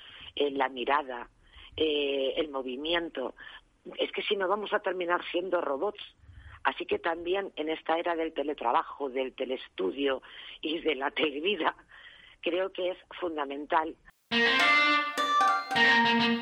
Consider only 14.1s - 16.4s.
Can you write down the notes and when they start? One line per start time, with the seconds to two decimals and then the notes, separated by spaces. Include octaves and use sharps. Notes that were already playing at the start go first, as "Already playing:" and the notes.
14.32 A#3
14.46 C4
14.59 D4 F5
15.18 D5
15.41 G5
15.47 F5
15.71 G5
15.76 A#3 A#5
15.84 C4
15.91 A#3
16.05 A#3
16.20 A#3